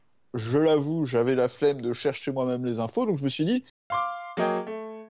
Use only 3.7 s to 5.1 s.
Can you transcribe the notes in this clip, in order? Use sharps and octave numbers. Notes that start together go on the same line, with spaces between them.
F5 C6 D6
F#3 A#3 G#4 D#5 G5
A3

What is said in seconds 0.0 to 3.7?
je l'avoue, j'avais la flemme de chercher moi-même les infos, donc je me suis dit,